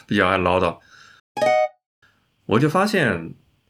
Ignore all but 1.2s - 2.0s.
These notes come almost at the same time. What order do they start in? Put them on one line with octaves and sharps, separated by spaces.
G#5 D#5 F#5